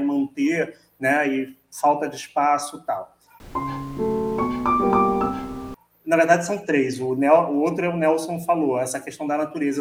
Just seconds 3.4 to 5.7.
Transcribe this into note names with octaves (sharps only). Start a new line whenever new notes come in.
C#3 C6
F#3 A3
B2 C#6
D6
G3 A#3
D6
C3 E6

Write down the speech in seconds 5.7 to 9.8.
Na verdade, são três. O, Nel, o outro é o Nelson falou, essa questão da natureza.